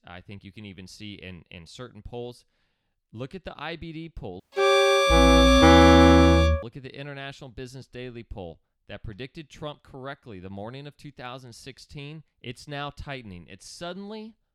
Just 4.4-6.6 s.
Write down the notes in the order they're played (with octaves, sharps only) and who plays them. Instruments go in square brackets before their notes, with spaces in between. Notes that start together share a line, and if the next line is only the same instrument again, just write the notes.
[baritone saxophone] G4 [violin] C#5 D6
[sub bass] A#1 [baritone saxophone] E3 [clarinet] C4
[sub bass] D#2 [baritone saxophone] E3